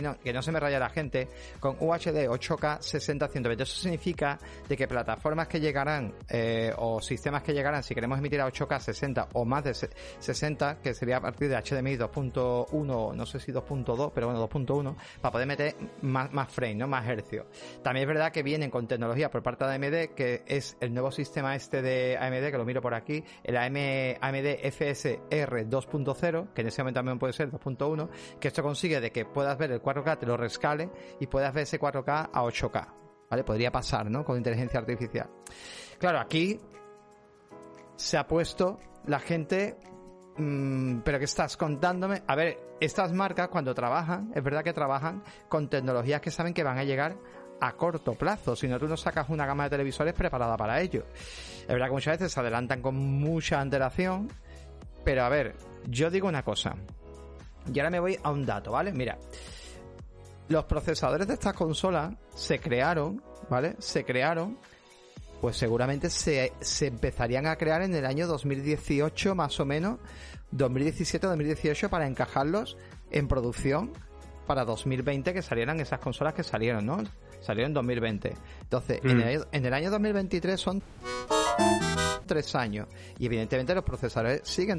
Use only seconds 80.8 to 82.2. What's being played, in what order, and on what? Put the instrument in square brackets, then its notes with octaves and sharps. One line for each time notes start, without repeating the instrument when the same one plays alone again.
[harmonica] B3 F#4
[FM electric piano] D#4 A4 [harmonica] A#4 C#5 D#5
[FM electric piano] D5 F5 B5
[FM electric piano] G#2 E4 F4 [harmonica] A5
[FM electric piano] E2 [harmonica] A3 G4
[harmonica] G4 B4 D#5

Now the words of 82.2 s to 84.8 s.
tres años. Y evidentemente los procesadores siguen